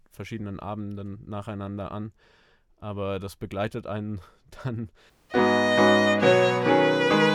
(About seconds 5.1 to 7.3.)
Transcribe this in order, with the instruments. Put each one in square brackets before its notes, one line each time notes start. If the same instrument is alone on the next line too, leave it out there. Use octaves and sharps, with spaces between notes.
[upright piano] G#2 G#3 B3 F#4 [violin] D#5
[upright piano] G#2 G#3 C#4 F#4 B4
[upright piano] B2 F#3 B3 F#4 [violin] C#5
[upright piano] D#3 F#3 C#4 G#4 [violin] B4
[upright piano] D#3 G#3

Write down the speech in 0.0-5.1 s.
verschiedenen Abenden nacheinander an. Aber das begleitet einen dann